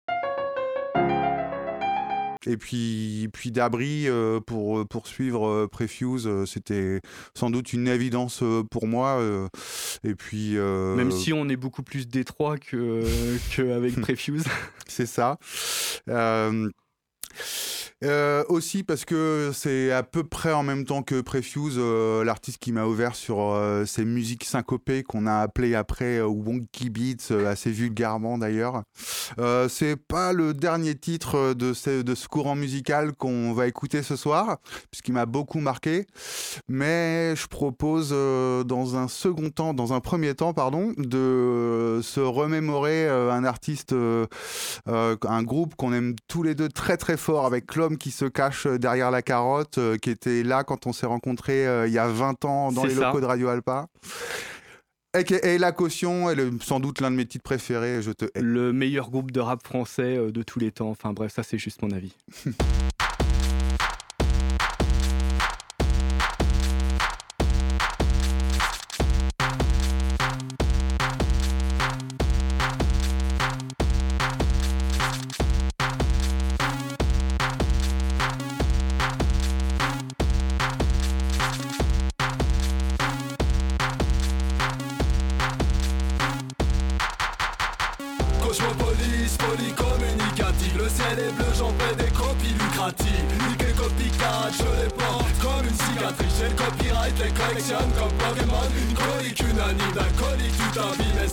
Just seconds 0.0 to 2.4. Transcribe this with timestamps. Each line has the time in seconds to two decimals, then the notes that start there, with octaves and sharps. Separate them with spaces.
0.08 F5
0.23 C#5
0.38 C#5
0.56 C5
0.76 C#5
0.95 C#2 C#3 F3 F5
1.09 G5
1.23 F5
1.38 E5
1.52 C#5
1.67 E5
1.81 G5
1.96 G#5
2.10 G5